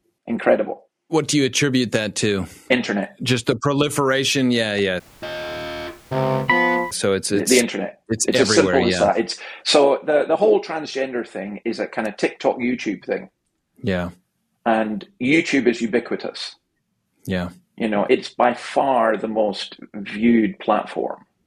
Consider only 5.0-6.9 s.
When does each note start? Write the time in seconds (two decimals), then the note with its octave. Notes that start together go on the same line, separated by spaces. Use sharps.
5.23 F4 D#5
6.12 C#2 C3
6.50 F3 B3 B5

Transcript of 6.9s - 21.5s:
So it's, it's the internet. It's, it's everywhere. Yeah. That. It's so the the whole transgender thing is a kind of TikTok, YouTube thing. Yeah. And YouTube is ubiquitous. Yeah. You know, it's by far the most viewed platform.